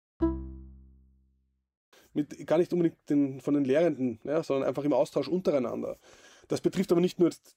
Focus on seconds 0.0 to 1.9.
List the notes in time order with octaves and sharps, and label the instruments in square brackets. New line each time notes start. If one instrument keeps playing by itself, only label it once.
[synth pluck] C2 E4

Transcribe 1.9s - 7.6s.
mit, gar nicht unbedingt den, von den Lehrenden, ja, sondern einfach im Austausch untereinander. Das betrifft aber nicht nur